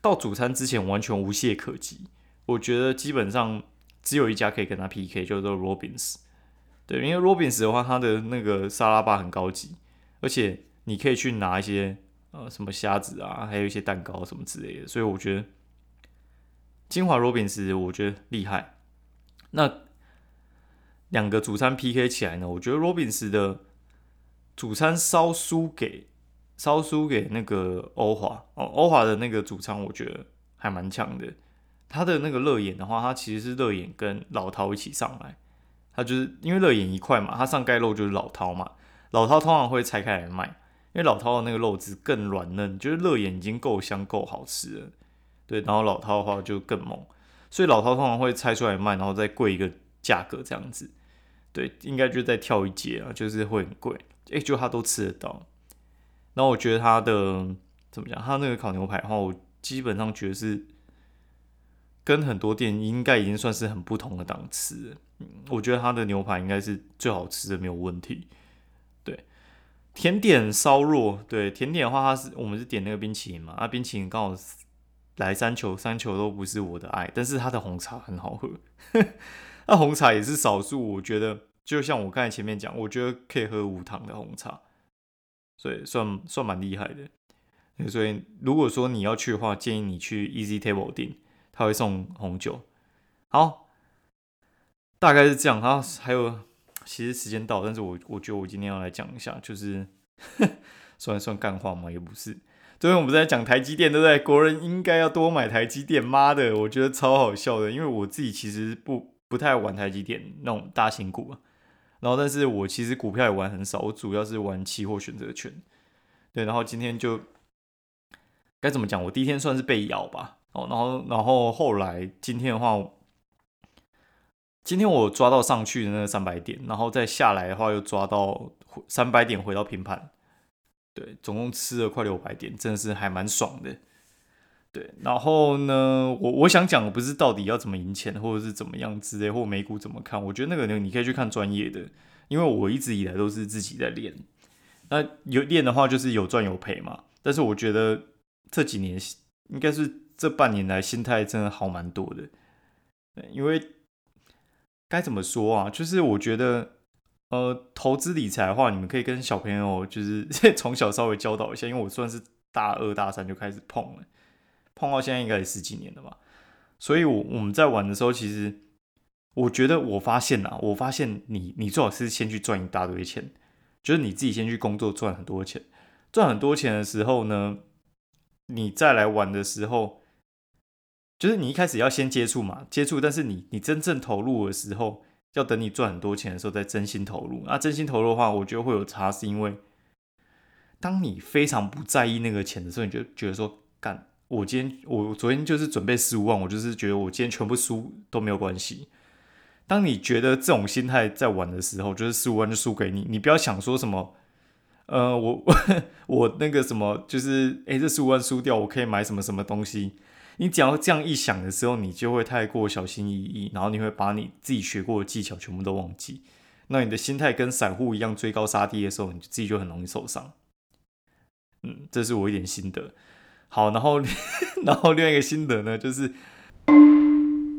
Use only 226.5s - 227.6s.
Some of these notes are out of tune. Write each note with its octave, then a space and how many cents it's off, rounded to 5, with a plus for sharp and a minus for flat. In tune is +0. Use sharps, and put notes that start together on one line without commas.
D4 +20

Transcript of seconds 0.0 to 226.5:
到主餐之前完全无懈可击，我觉得基本上 只有一家可以跟他 PK，叫做 Robins。对，因为 Robins 的话，它的那个沙拉吧很高级，而且你可以去拿一些呃什么虾子啊，还有一些蛋糕什么之类的，所以我觉得金华罗宾斯我觉得厉害。那 两个主餐 PK 起来呢，我觉得罗宾斯的。主餐稍输给稍输给那个欧华哦，欧华的那个主餐我觉得还蛮强的。他的那个乐眼的话，他其实是乐眼跟老饕一起上来，他就是因为乐眼一块嘛，他上盖肉就是老饕嘛。老饕通常会拆开来卖，因为老饕的那个肉质更软嫩，就是乐眼已经够香够好吃了。对，然后老饕的话就更猛，所以老饕通常会拆出来卖，然后再贵一个价格这样子。对，应该就再跳一阶啊，就是会很贵。哎，就他都吃得到，然后我觉得他的怎么讲？他那个烤牛排的话，我基本上觉得是跟很多店应该已经算是很不同的档次。我觉得他的牛排应该是最好吃的，没有问题。对，甜点稍弱。对，甜点的话，他是我们是点那个冰淇淋嘛？啊，冰淇淋刚好来三球，三球都不是我的爱，但是他的红茶很好喝。那红茶也是少数，我觉得。就像我刚才前面讲，我觉得可以喝无糖的红茶，所以算算蛮厉害的。所以如果说你要去的话，建议你去 Easy Table 订，他会送红酒。好，大概是这样。好，还有，其实时间到，但是我我觉得我今天要来讲一下，就是算算干话嘛，也不是。昨天我们在讲台积电，对不对？国人应该要多买台积电。妈的，我觉得超好笑的，因为我自己其实不不太玩台积电那种大型股啊。然后，但是我其实股票也玩很少，我主要是玩期货选择权。对，然后今天就该怎么讲？我第一天算是被咬吧。哦，然后，然后后来今天的话，今天我抓到上去的那三百点，然后再下来的话又抓到三百点回到平盘。对，总共吃了快六百点，真的是还蛮爽的。对，然后呢，我我想讲的不是到底要怎么赢钱，或者是怎么样之类，或美股怎么看。我觉得那个呢，你可以去看专业的，因为我一直以来都是自己在练。那有练的话，就是有赚有赔嘛。但是我觉得这几年应该是这半年来心态真的好蛮多的。因为该怎么说啊？就是我觉得，呃，投资理财的话，你们可以跟小朋友就是 从小稍微教导一下，因为我算是大二大三就开始碰了。碰到现在应该也十几年了吧，所以，我我们在玩的时候，其实我觉得我发现呐，我发现你你最好是先去赚一大堆钱，就是你自己先去工作赚很多钱，赚很多钱的时候呢，你再来玩的时候，就是你一开始要先接触嘛，接触，但是你你真正投入的时候，要等你赚很多钱的时候再真心投入。那真心投入的话，我觉得会有差，是因为当你非常不在意那个钱的时候，你就觉得说干。我今天我昨天就是准备十五万，我就是觉得我今天全部输都没有关系。当你觉得这种心态在玩的时候，就是十五万就输给你，你不要想说什么，呃，我我那个什么，就是诶，这十五万输掉，我可以买什么什么东西。你只要这样一想的时候，你就会太过小心翼翼，然后你会把你自己学过的技巧全部都忘记。那你的心态跟散户一样追高杀低的时候，你自己就很容易受伤。嗯，这是我一点心得。好，然后，然后另外一个心得呢，就是